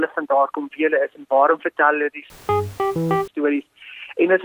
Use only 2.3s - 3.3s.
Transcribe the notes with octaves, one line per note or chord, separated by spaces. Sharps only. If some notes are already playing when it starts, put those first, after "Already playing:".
G2 G#4
G4
E3
G4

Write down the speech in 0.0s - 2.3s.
hulle vandaan kom, wie hulle is en waarom vertel hulle die